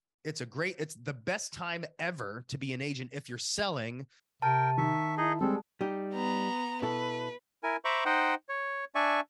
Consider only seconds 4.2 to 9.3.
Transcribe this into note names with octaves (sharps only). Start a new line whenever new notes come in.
C3 A#4 G5 A5
D#3 E5 C#6
D#4 E4 G#4 D#5
G3 G#3 C4 A4
G3 D#4 G4
B3 A#5
B2 E4 A4 B4
E4 A#4 G#5
C5 E5 A#5 B5 C#6 D6
D#4 C5 D#5 F#5 G5
C#5
D4 D5 E5 G#5 C#6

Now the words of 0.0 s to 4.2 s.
it's a great, it's the best time ever to be an agent if you're selling